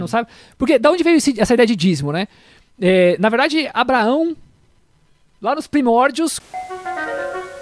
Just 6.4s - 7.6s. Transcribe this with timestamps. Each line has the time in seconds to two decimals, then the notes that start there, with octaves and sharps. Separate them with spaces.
6.54 F#5
6.70 F#4
6.85 F4 F#5
6.97 D#4 F5
7.06 A#4 C#5
7.17 F4 C5
7.34 F#4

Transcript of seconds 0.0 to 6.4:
não sabe. Porque da onde veio esse- essa ideia de dízimo, né? É, na verdade, Abraão, lá nos primórdios,